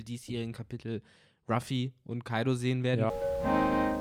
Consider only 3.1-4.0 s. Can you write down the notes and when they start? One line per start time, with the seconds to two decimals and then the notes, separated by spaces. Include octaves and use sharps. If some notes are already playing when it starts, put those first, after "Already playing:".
Already playing: A#4 C#5 G#5
3.22 C#5
3.42 D#2 D#3 G#3 C4 D#4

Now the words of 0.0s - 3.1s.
diesjährigen Kapitel, Ruffy und Kaido sehen werden, Ja.